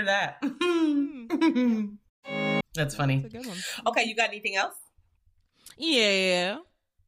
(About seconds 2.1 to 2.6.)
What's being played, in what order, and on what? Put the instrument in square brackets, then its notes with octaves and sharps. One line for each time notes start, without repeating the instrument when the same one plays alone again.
[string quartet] D#3 G#3 C4 C#5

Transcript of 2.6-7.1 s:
That's a funny. good one. Okay, you got anything else? yeah